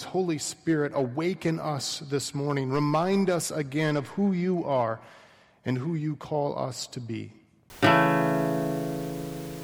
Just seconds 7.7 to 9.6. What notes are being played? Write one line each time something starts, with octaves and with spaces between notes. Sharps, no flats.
C#3 E3 A3